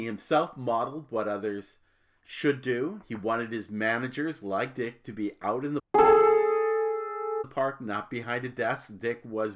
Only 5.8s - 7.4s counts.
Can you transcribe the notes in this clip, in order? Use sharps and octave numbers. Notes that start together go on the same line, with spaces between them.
G#4 A4